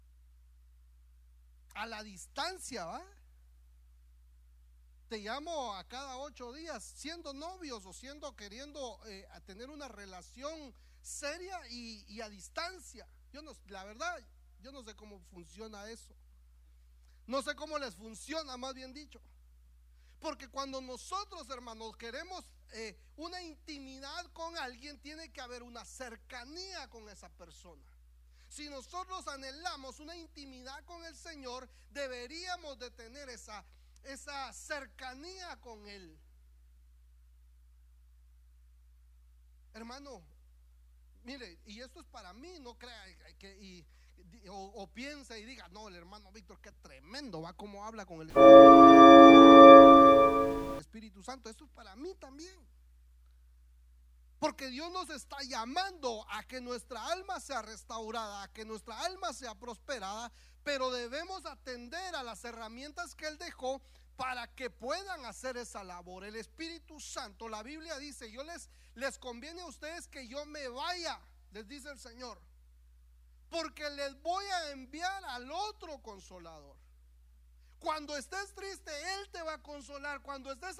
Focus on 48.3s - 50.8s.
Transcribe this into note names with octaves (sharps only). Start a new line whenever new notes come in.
A2 C#3 D6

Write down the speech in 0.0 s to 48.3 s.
A la distancia, ¿va? Te llamo a cada ocho días, siendo novios o siendo queriendo eh, tener una relación seria y, a distancia. Yo no, la verdad, yo no sé cómo funciona eso. No sé cómo les funciona, más bien dicho. Porque cuando nosotros, hermanos, queremos eh, una intimidad con alguien, tiene que haber una cercanía con esa persona. Si nosotros anhelamos una intimidad con el Señor, deberíamos de tener esa esa cercanía con Él. Hermano, mire, y esto es para mí, no crea que o, piensa y diga, no, el hermano Víctor, qué tremendo, va como habla con el